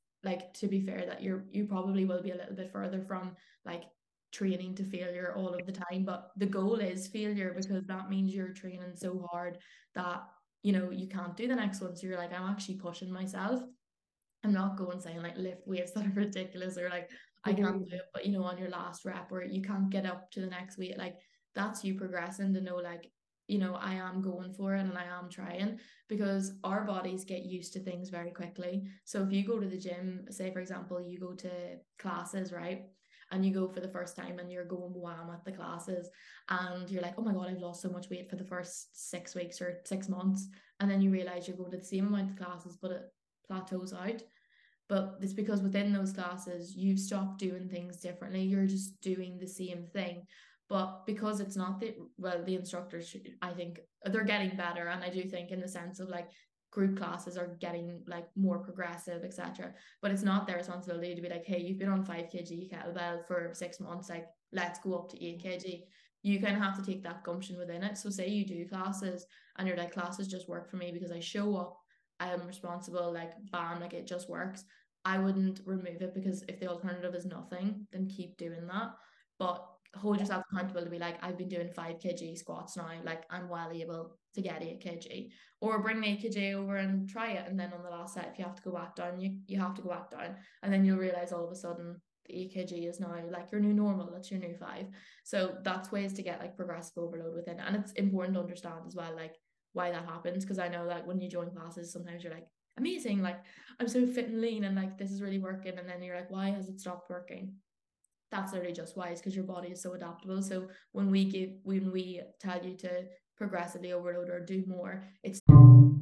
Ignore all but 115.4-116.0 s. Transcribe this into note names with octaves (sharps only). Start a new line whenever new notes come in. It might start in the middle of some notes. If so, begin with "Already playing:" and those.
B2 D3 D4